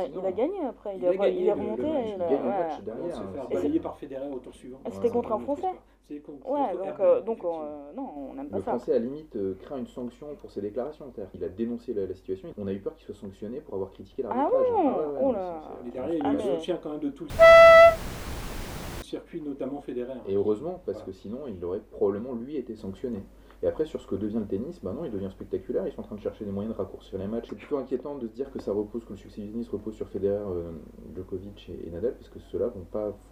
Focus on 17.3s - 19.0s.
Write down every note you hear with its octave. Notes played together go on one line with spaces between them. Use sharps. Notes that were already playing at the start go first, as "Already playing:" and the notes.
E5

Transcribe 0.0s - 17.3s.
a, il a gagné après, il, Il a, a gagné il est le- le remonté. match, il il a- gagne le ouais. match derrière. Se fait faire Et balayer par Federer au tour suivant. C'était contre un Français C'est contre, Ouais, contre donc, euh, donc euh, non, on n'aime pas Le ça. français, à la limite, euh, craint une sanction pour ses déclarations. C'est-à-dire qu'il a dénoncé la, la situation. On a eu peur qu'il soit sanctionné pour avoir critiqué Ah l'arbitrage. ouais, Oh Mais derrière, il y Ah, a eu mais- le soutien quand même de tout le